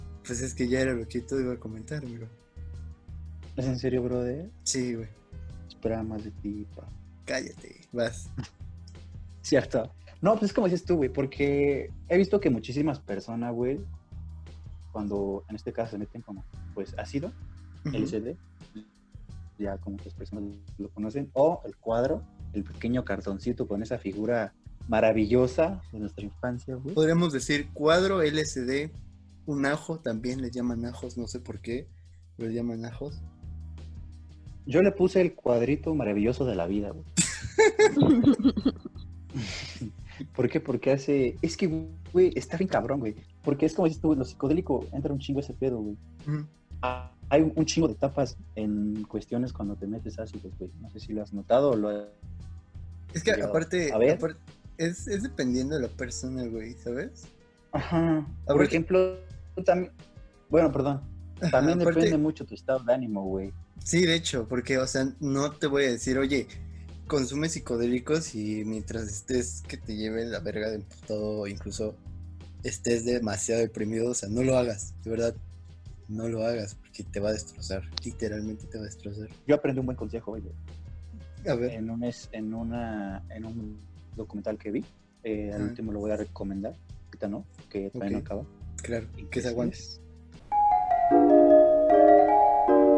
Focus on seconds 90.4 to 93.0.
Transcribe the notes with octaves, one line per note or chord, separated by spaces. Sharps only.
G#5
F#5
F5
D4 F4 G#4 B4 F5
D#5
D#5
D#4 G#4 D5 F5
D#5
F5
F#5
G#5
D4 F#4 A#4 D5